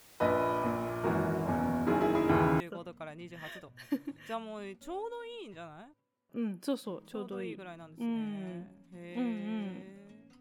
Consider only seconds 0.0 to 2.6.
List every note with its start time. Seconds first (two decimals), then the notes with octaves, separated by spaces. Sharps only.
0.20 A#1 A#2 B4 D#5
0.63 A#1 A#2
1.03 G#1 F#2 E3 F#4 A#4
1.45 F#1 E2 B2
1.87 F#1 F#2 D#3 E4 G#4
2.01 E4 G#4
2.15 E4 G#4
2.29 D#2 C#3 E3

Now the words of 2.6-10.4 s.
25度から28度。じゃあもうちょうどいいんじゃない？うんそうそう。ちょうどいい。ぐらいなんですね、へえ、